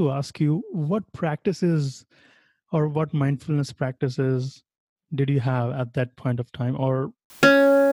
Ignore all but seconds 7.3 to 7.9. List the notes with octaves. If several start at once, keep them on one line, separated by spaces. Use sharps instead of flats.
C#4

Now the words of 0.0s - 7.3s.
to ask you what practices or what mindfulness practices did you have at that point of time? Or